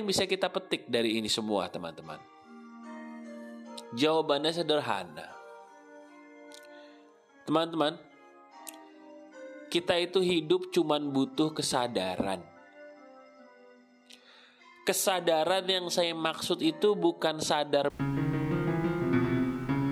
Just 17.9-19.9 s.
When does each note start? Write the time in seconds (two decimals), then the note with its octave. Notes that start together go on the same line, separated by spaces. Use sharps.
17.99 C#3
18.17 D#3
18.33 D#3
18.51 F3
18.67 E3
18.84 F3
19.01 C3
19.13 B2
19.24 C3
19.69 C#3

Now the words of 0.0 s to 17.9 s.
yang bisa kita petik dari ini semua, teman-teman? Jawabannya sederhana. Teman-teman, kita itu hidup cuman butuh kesadaran. Kesadaran yang saya maksud itu bukan sadar